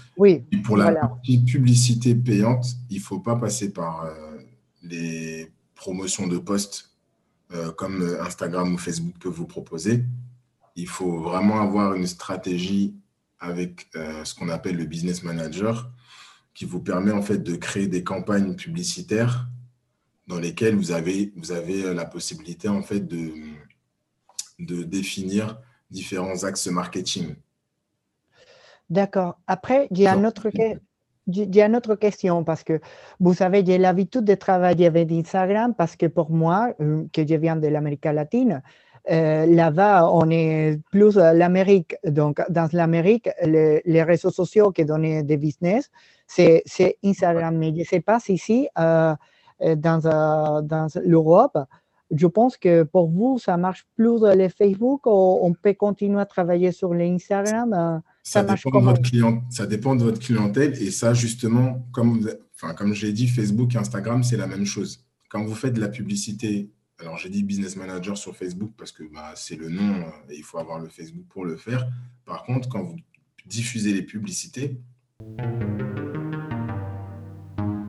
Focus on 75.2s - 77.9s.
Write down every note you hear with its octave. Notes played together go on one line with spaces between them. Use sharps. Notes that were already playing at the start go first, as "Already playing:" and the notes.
Already playing: A2
B2
A#2
G#2
C3
D3
D#3
D#3
A#2
G2
G#2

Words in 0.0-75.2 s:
Oui. pour la publicité payante, il ne faut pas passer par euh, les promotions de posts euh, comme euh, Instagram ou Facebook peut vous proposer. Il faut vraiment avoir une stratégie avec ce qu'on appelle le business manager qui vous permet en fait de créer des campagnes publicitaires dans lesquelles vous avez, vous avez la possibilité en fait de, de définir différents axes marketing. D'accord. Après, il y a une autre, une autre question parce que vous savez, j'ai l'habitude de travailler avec Instagram parce que pour moi, euh, que je viens de l'Amérique latine, euh, là-bas, on est plus l'Amérique. Donc, dans l'Amérique, les réseaux sociaux qui donnent des business, c'est Instagram. Mais je ne sais pas si ici, euh, dans, dans l'Europe, je pense que pour vous, ça marche plus les Facebook ou on peut continuer à travailler sur l'Instagram ça, dépend de votre client, ça dépend de votre clientèle. Et ça, justement, comme, enfin, comme je l'ai dit, Facebook et Instagram, c'est la même chose. Quand vous faites de la publicité, alors j'ai dit business manager sur Facebook parce que bah, c'est le nom euh, et il faut avoir le Facebook pour le faire. Par contre, quand vous diffusez les publicités,